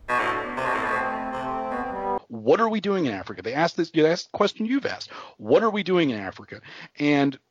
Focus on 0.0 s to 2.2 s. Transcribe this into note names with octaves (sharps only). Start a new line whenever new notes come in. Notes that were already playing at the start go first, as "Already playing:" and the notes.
B2
A2 D4 F#4
D4 F#4
B3 D4
C3 D4
B2 C4
A2 B3
B2 A3 C4
C3 A3 C4
B2 B3
C4
G3 B3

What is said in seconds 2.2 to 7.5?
what are we doing in africa they ask this you ask the question you've asked what are we doing in africa and